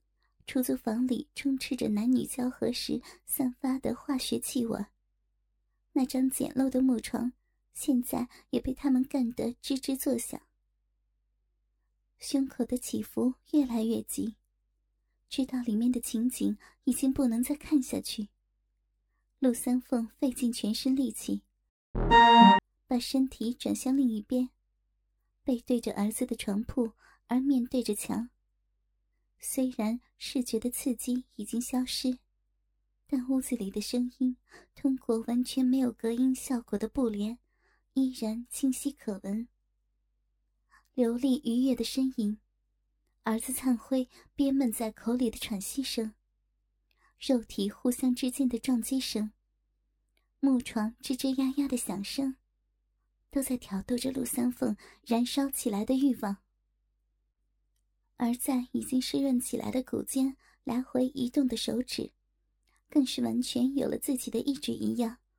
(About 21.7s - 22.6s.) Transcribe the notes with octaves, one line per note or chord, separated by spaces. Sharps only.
E1
A#3 A#5
G3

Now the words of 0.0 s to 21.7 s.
出租房里充斥着男女交合时散发的化学气味。那张简陋的木床现在也被他们干得吱吱作响。胸口的起伏越来越急，知道里面的情景已经不能再看下去。陆三凤费尽全身力气，